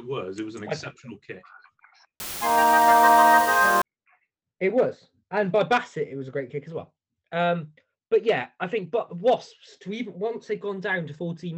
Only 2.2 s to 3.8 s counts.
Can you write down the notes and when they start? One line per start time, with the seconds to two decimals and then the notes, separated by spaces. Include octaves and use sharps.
2.41 A#3 D#4 G#5 C6
2.57 G5 A#5
2.72 D#5 G5
2.87 D5 F5
3.02 C5 D#5
3.17 C5 D#5
3.32 C5 D#5
3.47 G#4 C5
3.62 G3 A#3 F4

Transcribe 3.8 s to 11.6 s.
It was, and by Bassett, it was a great kick as well. Um, but yeah, I think but Wasps to even once they've gone down to 14